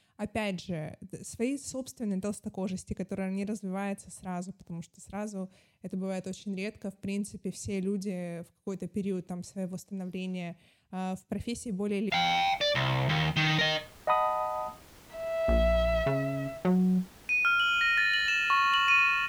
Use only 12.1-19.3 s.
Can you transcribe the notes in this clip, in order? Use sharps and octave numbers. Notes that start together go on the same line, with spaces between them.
F5 G5
D5
C2
D#2
D#3
A#4 D#5
D#5 F#5 A5 B5 D#6
E5
A#1
C#3
F#3
D#7
F6
F#7
A#6
A6
F#7
E7
C#6
F#7
D#7